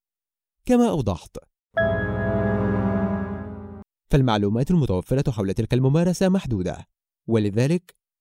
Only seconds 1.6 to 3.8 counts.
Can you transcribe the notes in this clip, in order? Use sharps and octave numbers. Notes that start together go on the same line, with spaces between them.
B1 F2 G#2 G3 G#3 E5 G#6